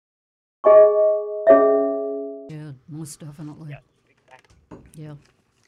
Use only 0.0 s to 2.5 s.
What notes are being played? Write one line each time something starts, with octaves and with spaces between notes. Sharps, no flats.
G#4 D#5 G#5 C#6
C#4 G#4 C#5 E5